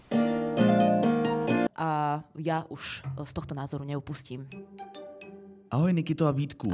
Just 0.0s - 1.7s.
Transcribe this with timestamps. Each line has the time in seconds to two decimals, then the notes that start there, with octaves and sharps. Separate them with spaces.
0.11 D#3 A#3 D4 D5
0.57 A#2 F3 G#3 D4 D#5
0.68 F5
0.80 D#5
1.03 G#2 D#3 A#3
1.25 A#5
1.47 A#2 F3 A#3 D4 F4 G#5